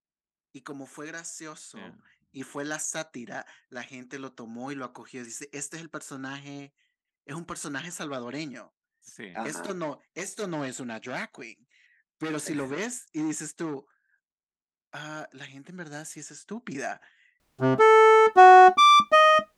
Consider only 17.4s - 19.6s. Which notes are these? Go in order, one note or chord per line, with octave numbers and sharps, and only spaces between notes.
C3
A4
F#4
D6
D#5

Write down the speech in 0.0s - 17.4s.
y como fue gracioso, y fue la sátira, la gente lo tomó y lo acogió. Dice, este es el personaje, es un personaje salvadoreño. Sí. Esto no, esto no es una drag queen. Pero si lo ves y dices tú, ah, la gente en verdad sí es estúpida.